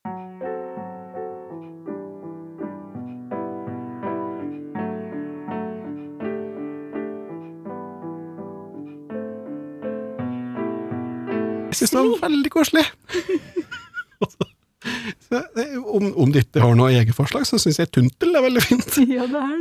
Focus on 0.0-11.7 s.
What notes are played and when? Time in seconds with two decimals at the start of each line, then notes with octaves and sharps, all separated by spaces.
0.05 F#3
0.41 C4 F#4 A4
0.77 F#3
1.14 C4 F#4 A4
1.50 E3
1.86 G3 D4 G4
2.23 E3
2.58 G3 D4 G4
2.95 B2
3.31 G3 B3 E4
3.67 B2
4.03 G3 B3 E4
4.39 D3
4.75 F#3 A3
5.12 D3
5.48 F#3 A3
5.84 D3
6.20 A3 D4 G4
6.56 D3
6.93 A3 D4 G4
7.29 E3
7.65 G3 B3
8.02 E3
8.38 G3 B3
8.74 D3
9.10 A3 C4
9.46 D3
9.82 A3 C4
10.19 B2
10.55 A3 E4 G4
10.91 B2
11.27 A3 E4 G4